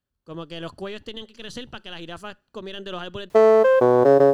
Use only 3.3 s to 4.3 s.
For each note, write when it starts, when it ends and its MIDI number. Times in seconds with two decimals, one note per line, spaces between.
3.35 3.64 57
3.64 3.79 72
3.81 4.04 47
4.05 4.19 49
4.20 4.30 49